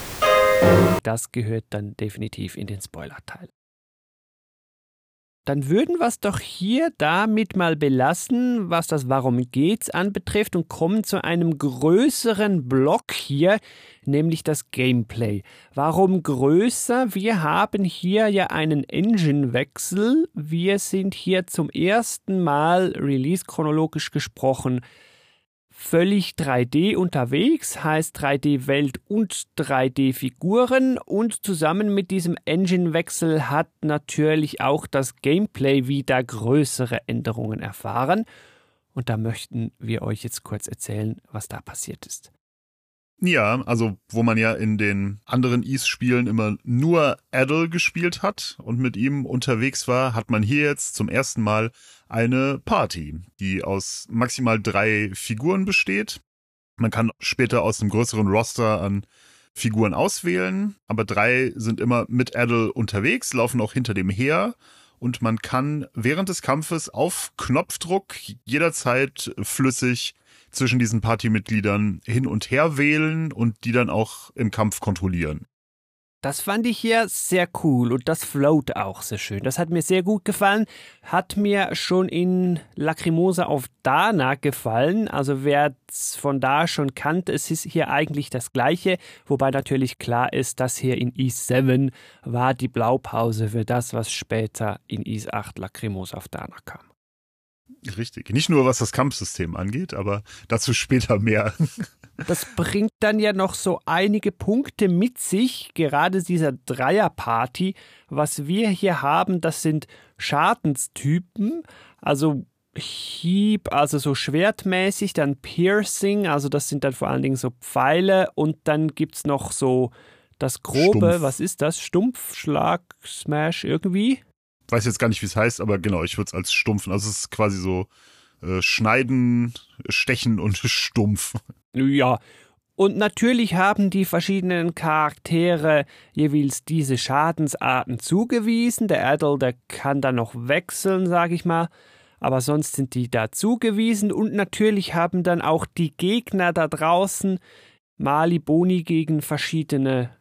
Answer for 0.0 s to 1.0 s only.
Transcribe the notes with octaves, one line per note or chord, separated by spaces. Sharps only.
G#4 C5 C#5 D#5 F5
G#1 F#2 F3 G3 C#4 G4